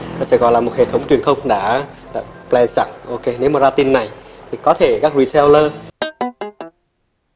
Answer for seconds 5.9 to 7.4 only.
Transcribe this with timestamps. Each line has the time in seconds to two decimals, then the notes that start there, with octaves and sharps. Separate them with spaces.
6.02 D#4
6.21 B3
6.41 G#3
6.61 E3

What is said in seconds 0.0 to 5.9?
nó sẽ gọi là một hệ thống truyền thông đã, đã plan sẵn ok nếu mà ra tin này thì có thể các retailer